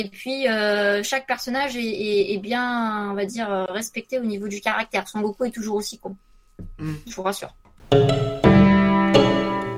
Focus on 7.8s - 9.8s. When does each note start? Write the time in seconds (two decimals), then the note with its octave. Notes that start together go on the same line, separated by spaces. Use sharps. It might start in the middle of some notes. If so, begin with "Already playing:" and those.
7.92 C#3
8.09 E5
8.44 D2 G3 E4
9.14 C#4 D4 G#4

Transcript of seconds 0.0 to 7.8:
Et puis, euh, chaque personnage est, est- est bien, on va dire, euh, respecté au niveau du caractère. Son Goku est toujours aussi con. Mm. Je vous rassure.